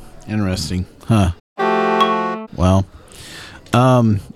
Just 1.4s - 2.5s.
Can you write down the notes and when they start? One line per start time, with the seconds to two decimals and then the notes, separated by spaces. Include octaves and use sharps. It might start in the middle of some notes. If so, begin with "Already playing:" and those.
1.59 F3 A3 F#4 G4
2.01 C#6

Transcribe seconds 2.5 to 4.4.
Well. Um,